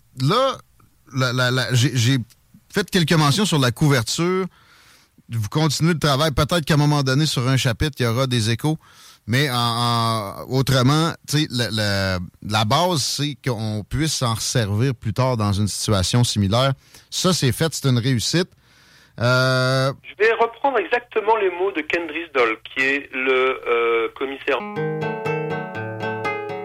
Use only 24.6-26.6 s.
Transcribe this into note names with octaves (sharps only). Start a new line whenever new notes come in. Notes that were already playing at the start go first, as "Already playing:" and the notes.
Already playing: G#3
D#3
F#3 A3
D#3 A4
F#3 A3
A2
F#3 A3
A2 G#4
F#3